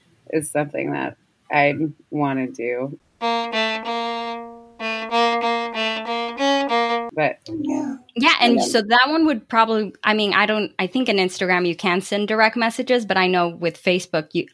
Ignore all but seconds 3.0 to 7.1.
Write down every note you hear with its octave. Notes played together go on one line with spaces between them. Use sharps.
A#3
A3
A#3
A3
A#3
A#3
A3
A#3
C#4
A#3